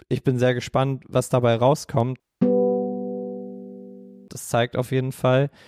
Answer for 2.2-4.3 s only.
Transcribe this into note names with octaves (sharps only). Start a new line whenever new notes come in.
G3 B3